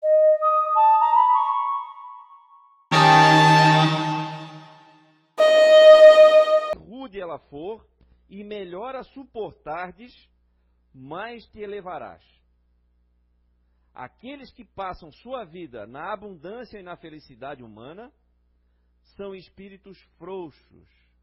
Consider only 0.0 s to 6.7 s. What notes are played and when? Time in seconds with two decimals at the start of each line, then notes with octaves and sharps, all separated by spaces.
0.03 D#5
0.42 D#6
0.75 A5
1.01 A#5
1.15 B5
1.34 C#6
2.92 D#3 C#4 D#4 G4 A5
5.39 D#5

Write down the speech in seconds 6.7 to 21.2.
rude ela for e melhor a suportardes, mais te elevarás. Aqueles que passam sua vida na abundância e na felicidade humana são espíritos frouxos,